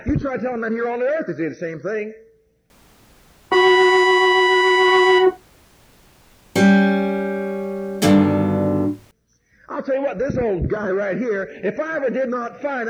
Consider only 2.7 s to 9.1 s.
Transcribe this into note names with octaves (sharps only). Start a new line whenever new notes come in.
F#4 B5
G3 C#4
G2 B2 D3 D#3